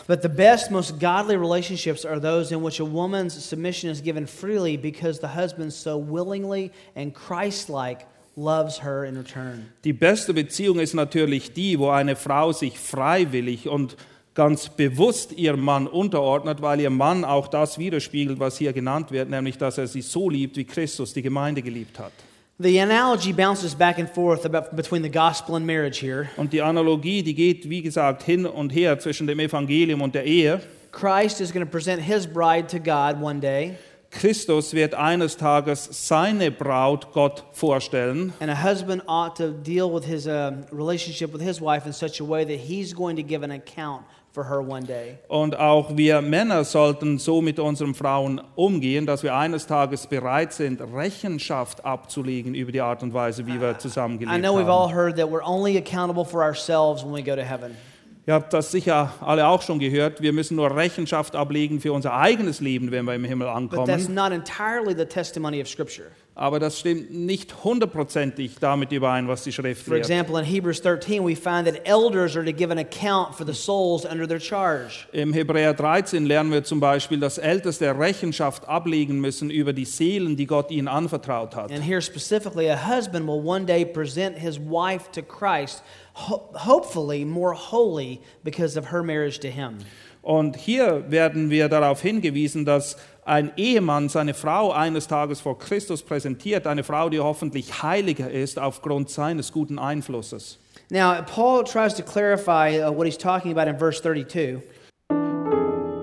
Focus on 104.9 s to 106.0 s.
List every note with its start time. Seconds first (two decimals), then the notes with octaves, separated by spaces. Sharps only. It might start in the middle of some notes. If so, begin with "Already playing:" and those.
105.10 E3 D4
105.30 E3
105.45 A4
105.51 F2 G#4
105.71 F2